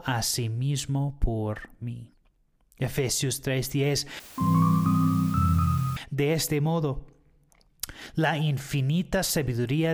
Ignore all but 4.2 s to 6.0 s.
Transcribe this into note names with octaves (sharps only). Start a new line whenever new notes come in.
G#2 E3 G3 C4 C6
C#6
D6
G#2 E3 G3 C4 D#6
F2 C3 E3 E6
D#6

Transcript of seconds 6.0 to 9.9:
De este modo, la infinita sabiduría